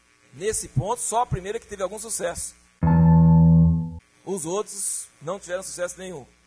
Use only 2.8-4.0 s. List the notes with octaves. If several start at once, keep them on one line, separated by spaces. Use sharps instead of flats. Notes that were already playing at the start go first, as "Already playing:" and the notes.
E2 A5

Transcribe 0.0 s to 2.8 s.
Nesse ponto, só a primeira que teve algum sucesso.